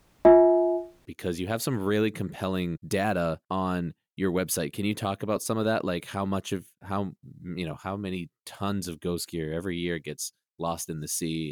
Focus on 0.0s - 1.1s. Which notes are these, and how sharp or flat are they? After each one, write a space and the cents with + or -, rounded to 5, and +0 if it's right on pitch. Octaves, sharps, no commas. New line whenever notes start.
F4 +0 E5 -35 G#5 +20